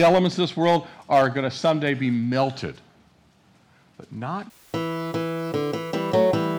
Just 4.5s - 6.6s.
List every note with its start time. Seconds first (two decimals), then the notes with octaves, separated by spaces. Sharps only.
4.74 E3
5.14 E3
5.54 D3
5.73 E3
5.93 E3 G3
6.13 F#3 A3
6.33 E3 G3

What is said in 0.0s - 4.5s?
elements of this world are going to someday be melted. But not